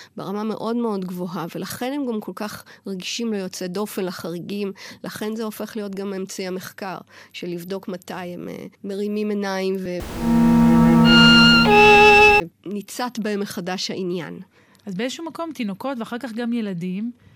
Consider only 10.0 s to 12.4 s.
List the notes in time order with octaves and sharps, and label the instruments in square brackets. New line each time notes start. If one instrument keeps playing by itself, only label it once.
[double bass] E3 A#3
[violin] F6
G#4 E7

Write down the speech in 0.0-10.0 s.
ברמה מאוד מאוד גבוהה, ולכן הם גם כל כך רגישים ליוצאי דופן, לחריגים, לכן זה הופך להיות גם אמצעי המחקר, של לבדוק מתי הם אה, מרימים עיניים